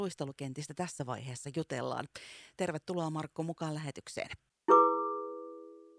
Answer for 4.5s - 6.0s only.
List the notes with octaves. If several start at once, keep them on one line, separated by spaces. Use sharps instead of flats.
E4 G#4 B4 D6